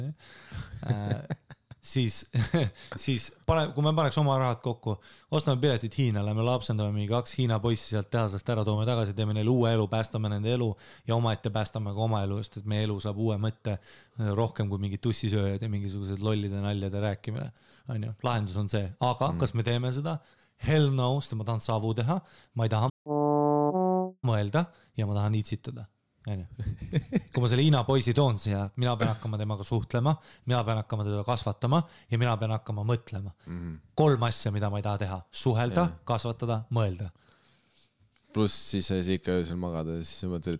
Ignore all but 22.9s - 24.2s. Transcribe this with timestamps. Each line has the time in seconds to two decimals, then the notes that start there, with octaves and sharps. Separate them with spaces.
23.08 D3
23.72 F#3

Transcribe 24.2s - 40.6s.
mõelda ja ma tahan itsitada onju. kui ma selle Hiina poisi toon siia, mina pean hakkama temaga suhtlema, mina pean hakkama teda kasvatama ja mina pean hakkama mõtlema mm. -hmm. kolm asja, mida ma ei taha teha, suhelda, kasvatada, mõelda. pluss siis sa ei saa ikka öösel magada siis sa mõtled,